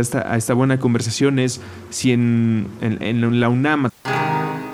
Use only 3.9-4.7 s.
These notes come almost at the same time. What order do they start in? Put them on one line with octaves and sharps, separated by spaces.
C3 G#3 E2 G#2 D#3